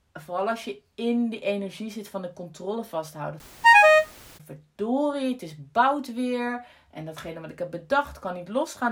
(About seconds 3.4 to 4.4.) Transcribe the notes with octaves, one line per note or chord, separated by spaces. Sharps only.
A#5
G#5
D#5